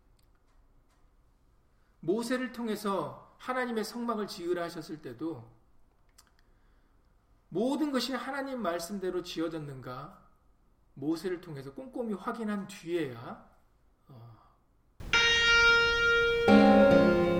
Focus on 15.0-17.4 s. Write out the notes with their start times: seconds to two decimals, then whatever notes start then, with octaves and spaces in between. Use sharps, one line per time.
15.14 A#4
16.48 G#3 C4 C#4
16.91 F3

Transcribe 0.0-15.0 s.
모세를 통해서 하나님의 성막을 지으라 하셨을 때도 모든 것이 하나님 말씀대로 지어졌는가 모세를 통해서 꼼꼼히 확인한 뒤에야 어,